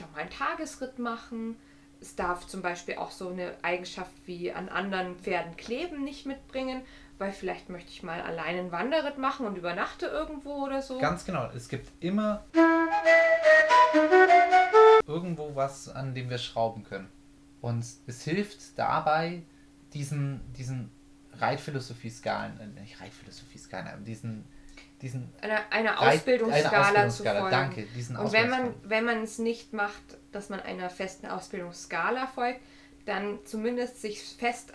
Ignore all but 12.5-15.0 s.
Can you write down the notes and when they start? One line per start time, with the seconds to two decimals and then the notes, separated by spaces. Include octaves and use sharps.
12.55 E4
12.90 G#5
13.04 E5
13.44 D#5
13.69 B5
13.94 D#4
14.10 F#4
14.28 F5
14.51 F#5
14.73 A4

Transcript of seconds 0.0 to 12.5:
auch mal einen Tagesritt machen. Es darf zum Beispiel auch so eine Eigenschaft wie an anderen Pferden kleben nicht mitbringen, weil vielleicht möchte ich mal allein einen Wanderritt machen und übernachte irgendwo oder so. Ganz genau. Es gibt immer